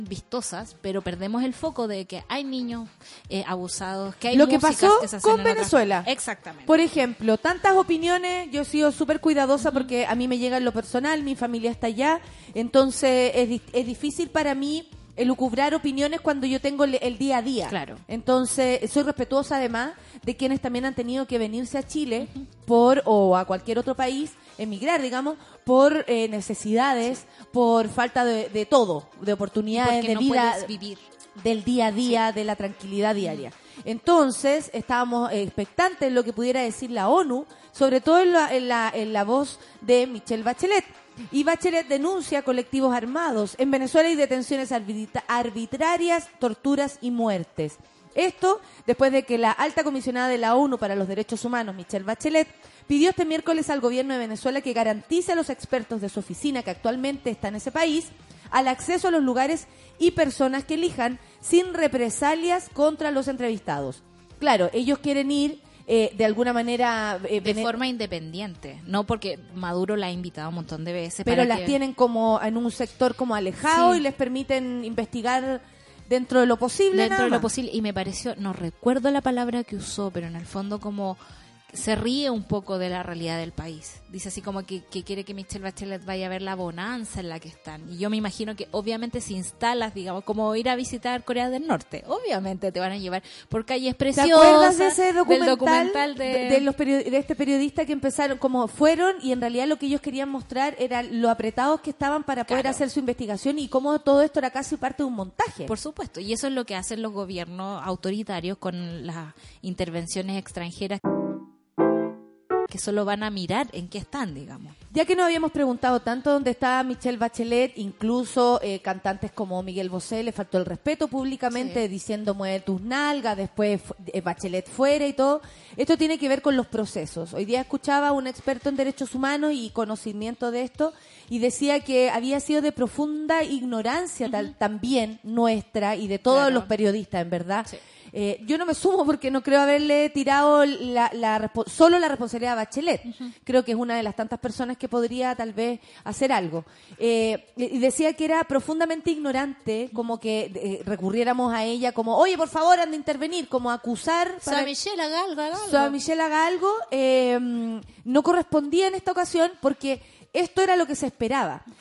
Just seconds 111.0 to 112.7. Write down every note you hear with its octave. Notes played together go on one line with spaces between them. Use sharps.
E3 G3 C4 D#4
E3 A3 E4 G4 C5
F#4 A4